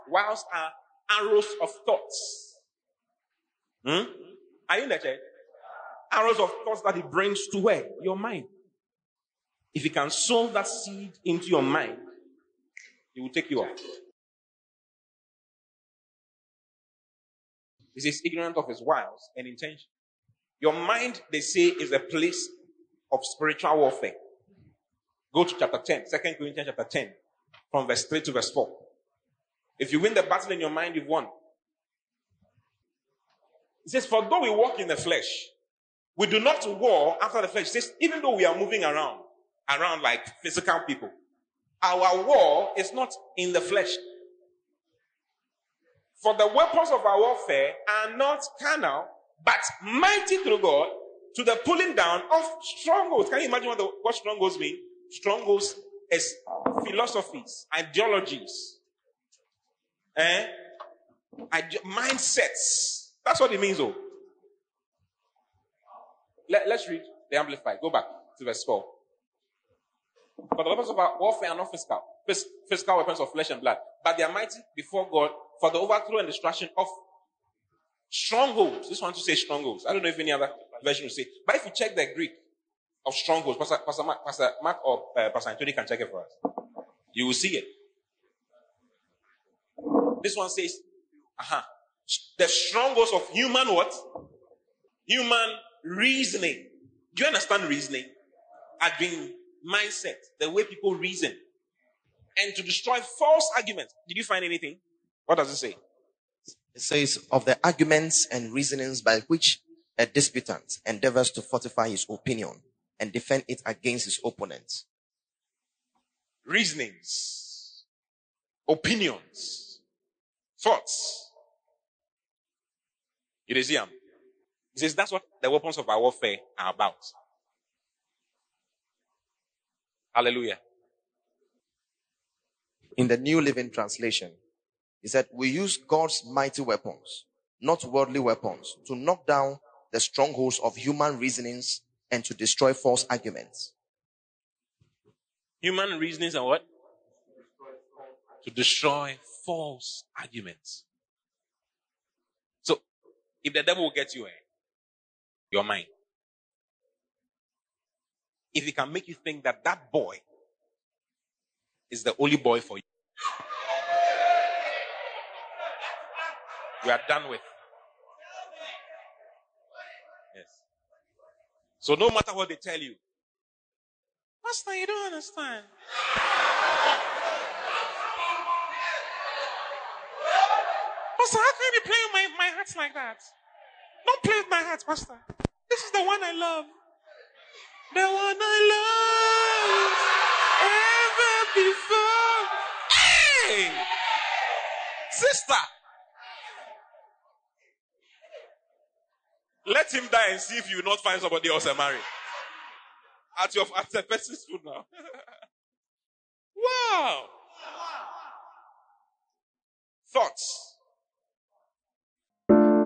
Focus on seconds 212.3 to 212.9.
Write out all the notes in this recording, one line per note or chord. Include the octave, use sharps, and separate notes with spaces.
A3 D4 F4 A4